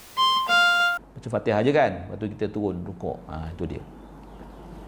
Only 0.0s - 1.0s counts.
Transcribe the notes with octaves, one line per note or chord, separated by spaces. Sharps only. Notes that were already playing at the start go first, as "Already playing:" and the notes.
C6
F5